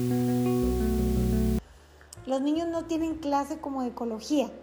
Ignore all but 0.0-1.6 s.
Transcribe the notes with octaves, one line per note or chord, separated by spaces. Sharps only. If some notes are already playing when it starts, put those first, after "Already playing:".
Already playing: B2 B3 F#4
B3
B3
F#4
B1
A3
B1
B1
A3